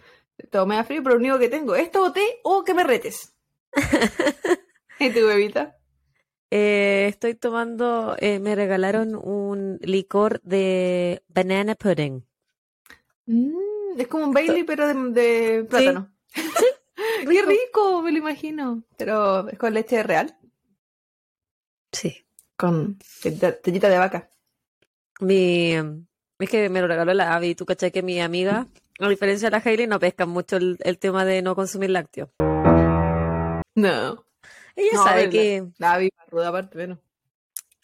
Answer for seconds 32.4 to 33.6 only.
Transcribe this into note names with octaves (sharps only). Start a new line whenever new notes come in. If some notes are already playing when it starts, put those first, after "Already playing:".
Already playing: D#2 D#3
E2 E3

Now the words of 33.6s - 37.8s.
No. Ella No, sabe la- que, La vi ruda aparte, bueno.